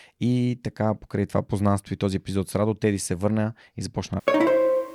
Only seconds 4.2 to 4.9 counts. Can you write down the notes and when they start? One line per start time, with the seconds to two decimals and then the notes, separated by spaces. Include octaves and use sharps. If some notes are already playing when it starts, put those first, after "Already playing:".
4.28 C#5
4.34 D#4
4.40 E4
4.47 C5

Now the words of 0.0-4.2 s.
и така покрай това познанство и този епизод с Радо, Теди се върна и започна